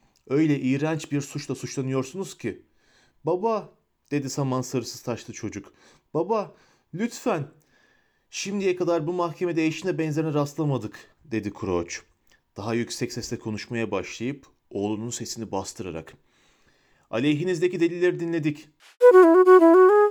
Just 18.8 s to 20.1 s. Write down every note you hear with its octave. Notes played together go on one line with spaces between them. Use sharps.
B4
F#4
E4
F#4
F#4
E4
F#4
G#4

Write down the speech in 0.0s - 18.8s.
Öyle iğrenç bir suçla suçlanıyorsunuz ki. Baba, dedi saman sarısı taşlı çocuk. Baba, lütfen. Şimdiye kadar bu mahkemede eşine benzerine rastlamadık, dedi Crouch. Daha yüksek sesle konuşmaya başlayıp oğlunun sesini bastırarak. Aleyhinizdeki delilleri dinledik.